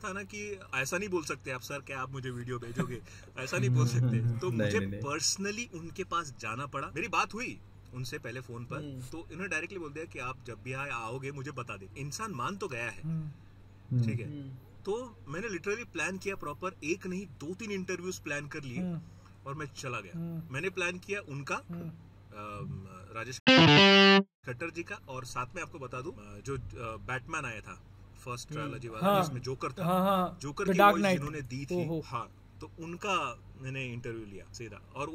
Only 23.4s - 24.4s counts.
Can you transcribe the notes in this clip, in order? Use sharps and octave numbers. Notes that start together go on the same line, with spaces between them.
C4
E3
D3
G3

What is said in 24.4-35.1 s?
खट्टर जी का और साथ में आपको बता दूँ जो बैटमैन आया था फ़र्स्ट ट्रायोलॉजी वाला हाँ। जिसमें जोकर था। हाँ हाँ। जोकर की वॉइस Knight। दी थी। हाँ तो उनका मैंने इंटरव्यू लिया सीधा। और